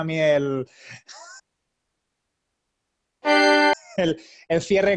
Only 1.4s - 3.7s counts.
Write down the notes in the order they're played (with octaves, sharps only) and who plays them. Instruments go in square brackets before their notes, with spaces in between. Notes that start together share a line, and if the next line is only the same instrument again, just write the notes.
[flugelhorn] D4 [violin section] G4 G6 C7